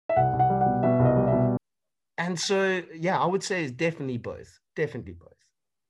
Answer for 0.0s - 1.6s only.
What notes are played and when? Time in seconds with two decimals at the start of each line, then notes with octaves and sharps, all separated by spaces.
0.09 E5
0.16 C2 F#5
0.33 C2
0.39 F#5
0.50 G3
0.61 B2 F#5
0.83 B2 E5
0.99 C2
1.05 D#5
1.16 G3
1.27 B2 E5